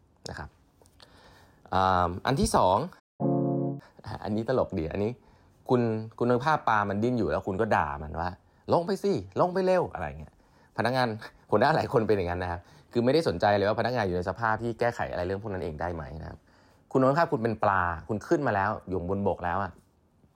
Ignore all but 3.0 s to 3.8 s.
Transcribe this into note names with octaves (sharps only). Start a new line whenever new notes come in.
C#3 F3 A3 C#4